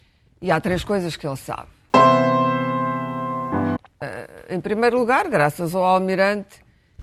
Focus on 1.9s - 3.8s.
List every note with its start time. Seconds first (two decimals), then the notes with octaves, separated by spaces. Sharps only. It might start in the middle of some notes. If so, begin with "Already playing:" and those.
1.94 C3 E3 B3 C5 E5
3.52 G2 E3 B3